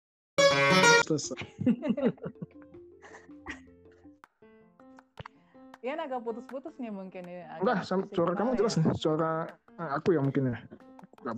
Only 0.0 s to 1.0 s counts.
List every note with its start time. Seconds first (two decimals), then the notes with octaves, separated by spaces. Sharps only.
0.38 C#5
0.51 C#3
0.70 F#3
0.83 A#4